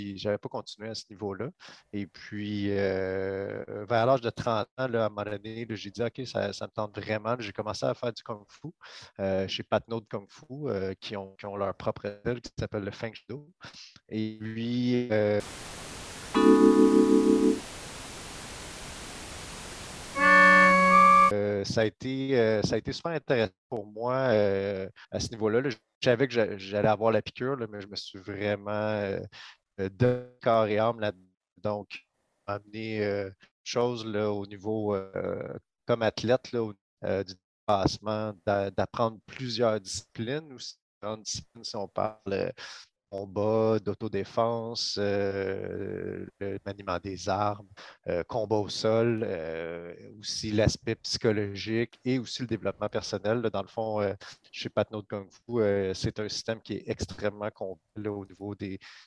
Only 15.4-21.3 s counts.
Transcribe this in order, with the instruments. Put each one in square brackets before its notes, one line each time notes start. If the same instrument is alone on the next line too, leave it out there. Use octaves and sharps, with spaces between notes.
[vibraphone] G#3 B3 C#4 D#4 F#4 A4
[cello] F#3 C#5 [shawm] D4
[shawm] D6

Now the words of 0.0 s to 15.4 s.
pas continué à ce niveau-là. Et puis, euh, vers l'âge de 30 ans, là, à un moment donné, j'ai dit, OK, ça, me tente vraiment. J'ai commencé à faire du Kung Fu euh, chez Patno de Kung Fu, qui, ont, qui, ont, leur propre école qui s'appelle le Feng Shui. Et puis,